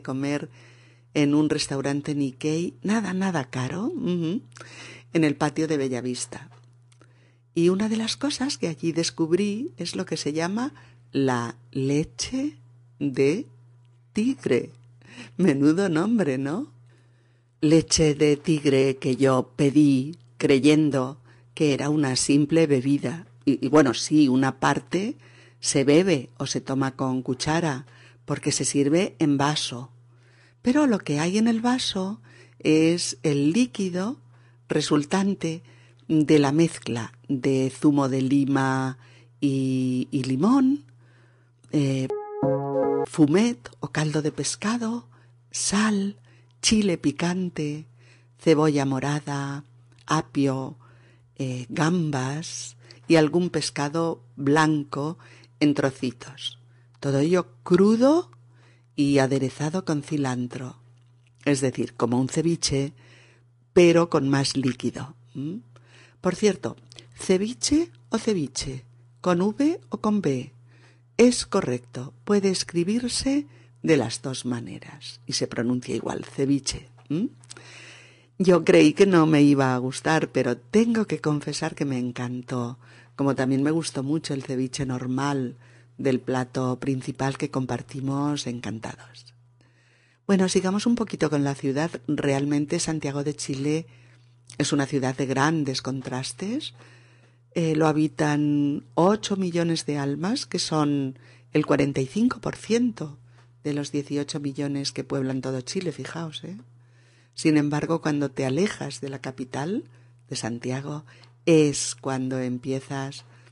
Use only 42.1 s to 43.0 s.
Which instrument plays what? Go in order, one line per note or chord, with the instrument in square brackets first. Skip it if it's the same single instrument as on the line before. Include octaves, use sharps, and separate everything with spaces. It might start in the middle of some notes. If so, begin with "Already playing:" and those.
Already playing: [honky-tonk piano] G#4
[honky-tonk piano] C#3 [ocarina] C5
[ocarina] C5
[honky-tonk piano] G#4 [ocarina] A#4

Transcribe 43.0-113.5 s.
fumet o caldo de pescado, sal, chile picante, cebolla morada, apio, eh, gambas y algún pescado blanco en trocitos. Todo ello crudo y aderezado con cilantro. Es decir, como un ceviche, pero con más líquido. Por cierto, ceviche o ceviche, con V o con B. Es correcto, puede escribirse de las dos maneras y se pronuncia igual, ceviche. Yo creí que no me iba a gustar, pero tengo que confesar que me encantó, como también me gustó mucho el ceviche normal del plato principal que compartimos encantados. Bueno, sigamos un poquito con la ciudad. Realmente Santiago de Chile es una ciudad de grandes contrastes. Eh, lo habitan 8 millones de almas, que son el 45% de los 18 millones que pueblan todo Chile, fijaos, ¿eh? Sin embargo, cuando te alejas de la capital, de Santiago, es cuando empiezas